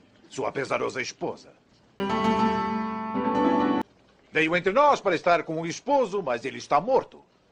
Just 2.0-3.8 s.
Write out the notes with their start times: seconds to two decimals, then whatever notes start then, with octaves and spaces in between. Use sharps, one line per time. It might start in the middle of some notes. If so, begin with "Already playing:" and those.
Already playing: G3
2.09 A3
2.24 A3
2.39 A3
3.14 G3 B3
3.24 A3 C#4
3.35 B3 D4
3.44 C#4 E4
3.59 D4 F#4